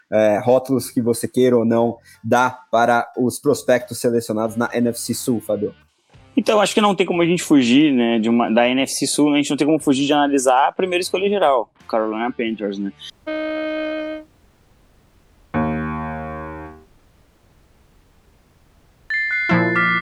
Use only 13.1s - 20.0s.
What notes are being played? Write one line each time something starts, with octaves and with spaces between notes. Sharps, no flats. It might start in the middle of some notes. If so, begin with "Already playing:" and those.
D#4
D#2
A6 C7
F#6 C7
A#2 F3 E4
D6 F6 B6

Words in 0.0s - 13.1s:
é, rótulos que você queira ou não dar para os prospectos selecionados na NFC Sul, Fabio? Então, acho que não tem como a gente fugir, né, de uma, da NFC Sul, a gente não tem como fugir de analisar a primeira escolha geral, Carolina Panthers, né.